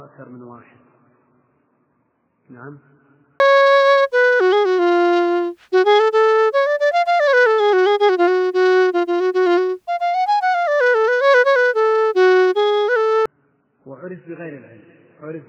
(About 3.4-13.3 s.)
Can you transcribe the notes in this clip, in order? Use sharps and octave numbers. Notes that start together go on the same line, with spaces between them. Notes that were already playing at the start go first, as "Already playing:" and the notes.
Already playing: C#5
B4
F#4
G#4
F#4
F4
F#4
G#4
A4
A4
C#5
D5
D5
F5
F5
D5
C#5
B4
A4
G#4
F#4
G#4
G#4
F#4
F4
F#4
F#4
F4
F4
F#4
F#4
F4
F#4
F5
F5
F#5
G#5
F#5
F5
D5
B4
A4
B4
C#5
B4
C#5
B4
A4
F#4
G#4
B4
A4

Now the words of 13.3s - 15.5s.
وعرف بغير العلم. عرف